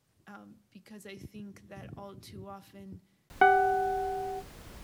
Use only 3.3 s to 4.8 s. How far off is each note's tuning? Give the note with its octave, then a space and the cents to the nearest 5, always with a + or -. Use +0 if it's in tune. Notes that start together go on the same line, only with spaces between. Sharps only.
G4 +5 F#5 +15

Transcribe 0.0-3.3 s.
Um, because I think that all too often